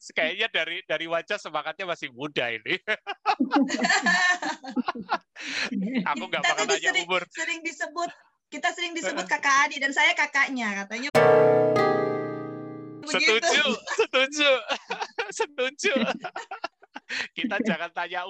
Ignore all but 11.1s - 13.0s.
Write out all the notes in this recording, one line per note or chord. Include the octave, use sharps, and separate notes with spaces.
B2 D#3 A3 B3 C#4 D5
G4 G#4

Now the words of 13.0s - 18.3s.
begitu. Setuju, setuju, setuju. kita jangan tanya